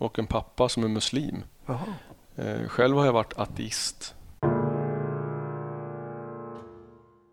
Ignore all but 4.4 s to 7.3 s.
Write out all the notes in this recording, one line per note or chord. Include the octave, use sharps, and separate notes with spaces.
D2 A#2 G#3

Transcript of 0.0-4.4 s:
och en pappa som är muslim. Jaha. Eh, själv har jag varit ateist.